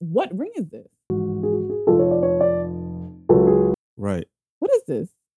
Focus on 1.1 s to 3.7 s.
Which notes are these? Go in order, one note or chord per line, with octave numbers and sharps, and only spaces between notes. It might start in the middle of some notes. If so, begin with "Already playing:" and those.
Already playing: A1 G#2 F3 F#4
G#4
F#4
G#4
F1 F2 F3 A4
C#5
D5
C#5
D5
C#2 C#3 F#3 A4
G#4